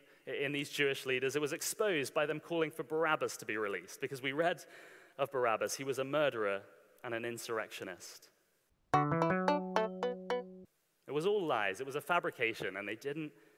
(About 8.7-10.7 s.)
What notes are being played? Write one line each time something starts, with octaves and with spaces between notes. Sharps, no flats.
D3 F#4
E3
E4
F#3
D4
A3
B3
B3